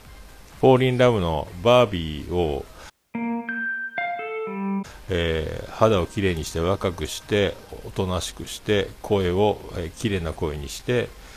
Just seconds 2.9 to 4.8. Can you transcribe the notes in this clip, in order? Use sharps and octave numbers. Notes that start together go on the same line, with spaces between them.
A#3
G6
F5
A4
G3